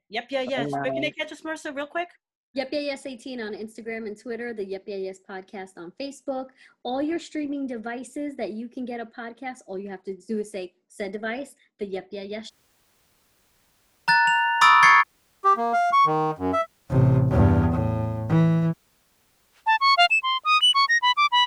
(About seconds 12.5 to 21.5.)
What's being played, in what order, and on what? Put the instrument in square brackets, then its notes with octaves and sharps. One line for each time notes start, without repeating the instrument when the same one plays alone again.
[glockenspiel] A#5 F#6 A6
F7
B5 C#6 D#6 E6 A6 D7
C#6 G#6 A6 C7 C#7
[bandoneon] G4
A#3
F5
C#6
D#3
F#2
E5
[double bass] A1 C3
E2 G2
A2
E3
[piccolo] A5
C#6
F5
E7
C6
D#6
F#7
C#6
A#6
B5
D6
B5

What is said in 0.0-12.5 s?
Yep. Yeah. Yes. Where can they catch us, Mercer? Real quick. Yep Yeah Yes 18 on Instagram and Twitter, the Yep Yeah Yes podcast on Facebook. All your streaming devices that you can get a podcast, all you have to do is say said device, the Yep Yeah Yes